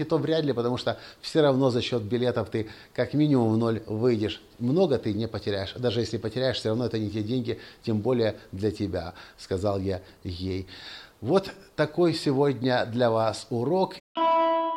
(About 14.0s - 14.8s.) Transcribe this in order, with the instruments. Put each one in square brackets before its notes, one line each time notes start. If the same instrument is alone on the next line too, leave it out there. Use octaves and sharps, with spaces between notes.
[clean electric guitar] E4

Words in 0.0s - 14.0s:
и то вряд ли, потому что все равно за счет билетов ты как минимум в ноль выйдешь. Много ты не потеряешь. Даже если потеряешь, все равно это не те деньги, тем более для тебя, сказал я ей. Вот такой сегодня для вас урок,